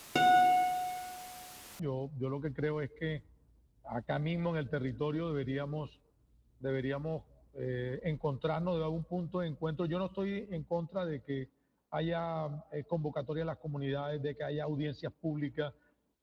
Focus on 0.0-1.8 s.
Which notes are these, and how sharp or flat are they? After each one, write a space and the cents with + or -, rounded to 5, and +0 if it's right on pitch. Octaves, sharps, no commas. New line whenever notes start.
F#5 -20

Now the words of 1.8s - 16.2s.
Yo, yo lo que creo es que acá mismo en el territorio deberíamos, deberíamos eh, encontrarnos de algún punto de encuentro. Yo no estoy en contra de que haya eh, convocatoria a las comunidades, de que haya audiencias públicas.